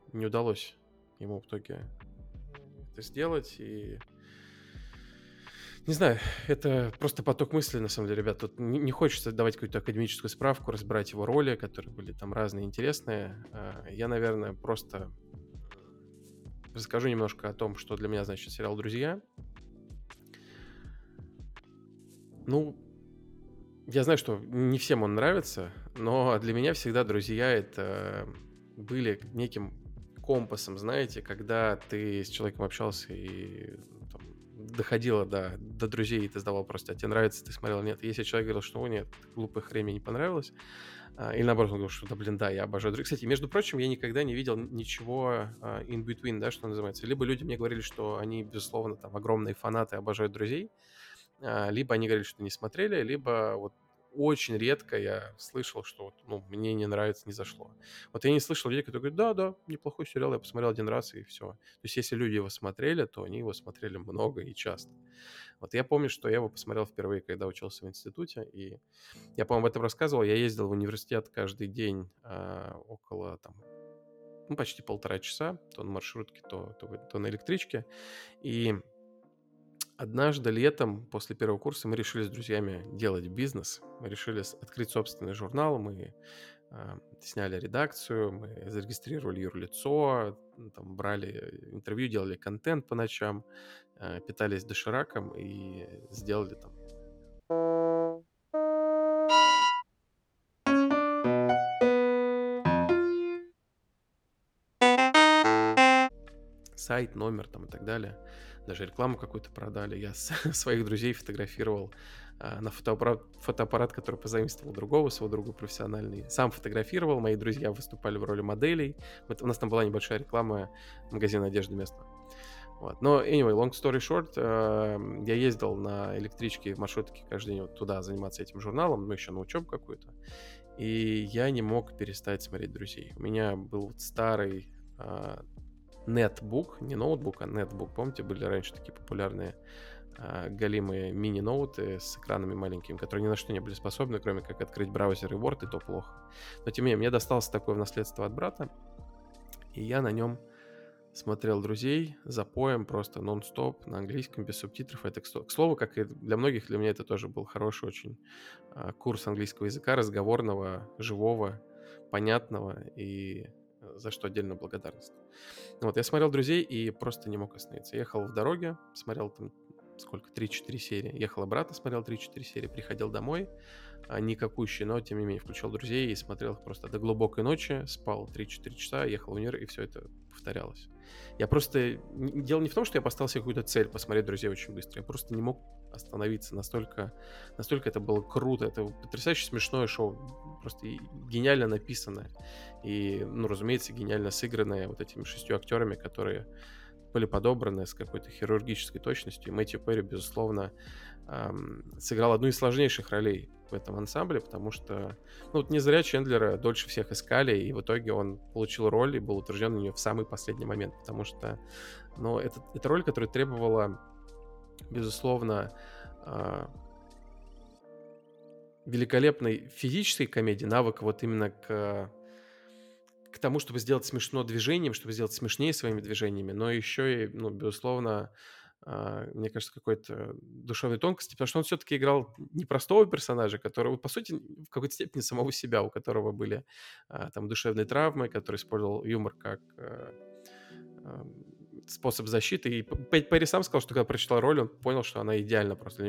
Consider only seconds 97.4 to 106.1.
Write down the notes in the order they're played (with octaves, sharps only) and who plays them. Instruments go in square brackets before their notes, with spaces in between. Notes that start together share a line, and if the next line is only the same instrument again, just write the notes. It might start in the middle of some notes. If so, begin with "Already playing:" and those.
[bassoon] E3
D#4
[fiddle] B5 F6
[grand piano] C#4
D4
B2
F#5
B3
F2
F4
[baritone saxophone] B3
C4
D#4
A2
C4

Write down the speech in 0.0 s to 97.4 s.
не удалось ему в итоге это сделать, и не знаю, это просто поток мысли, на самом деле, ребят. Тут не, хочется давать какую-то академическую справку, разбирать его роли, которые были там разные, интересные. А, я, наверное, просто расскажу немножко о том, что для меня значит сериал «Друзья». Ну, я знаю, что не всем он нравится, но для меня всегда «Друзья»— это были неким компасом, знаете, когда ты с человеком общался и доходило до, до друзей, и ты задавал просто, а тебе нравится, ты смотрел, нет. Если человек говорил, что, о, нет, глупое хрень мне не понравилось, а, или наоборот, он говорил, что, да, блин, да, я обожаю друзей. Кстати, между прочим, я никогда не видел ничего uh, in between, да, что называется. Либо люди мне говорили, что они, безусловно, там, огромные фанаты, обожают друзей, uh, либо они говорили, что не смотрели, либо вот очень редко я слышал, что вот, ну, мне не нравится, не зашло. Вот я не слышал людей, которые говорят, да, да, неплохой сериал, я посмотрел один раз и все. То есть если люди его смотрели, то они его смотрели много и часто. Вот я помню, что я его посмотрел впервые, когда учился в институте, и я, по-моему, об этом рассказывал. Я ездил в университет каждый день а, около там ну, почти полтора часа, то на маршрутке, то, то, то на электричке. И однажды летом, после первого курса, мы решили с друзьями делать бизнес. Мы решили открыть собственный журнал, мы э, сняли редакцию, мы зарегистрировали юрлицо, там, брали интервью, делали контент по ночам, э, питались дошираком и сделали там